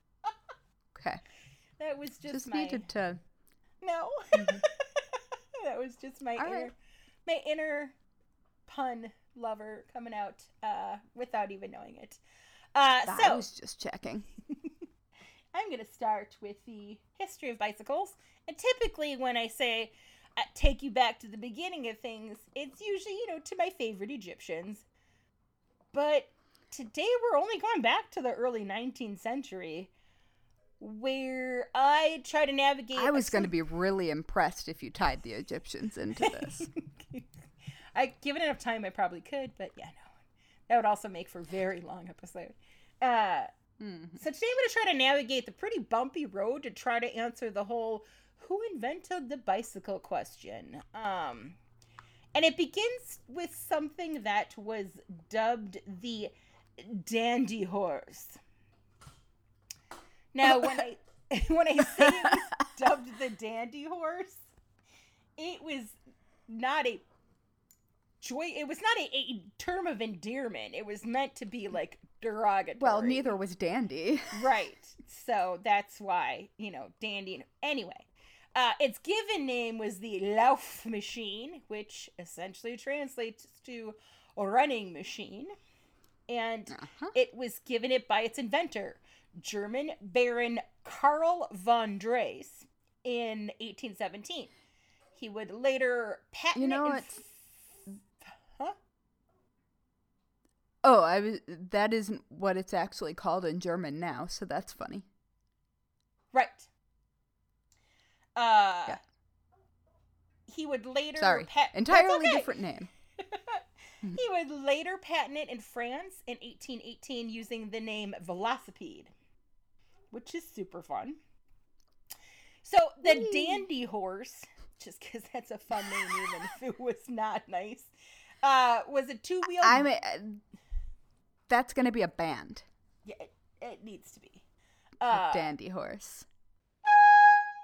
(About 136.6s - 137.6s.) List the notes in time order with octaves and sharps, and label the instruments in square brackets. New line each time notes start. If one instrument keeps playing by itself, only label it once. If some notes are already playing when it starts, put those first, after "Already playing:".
[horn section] G#5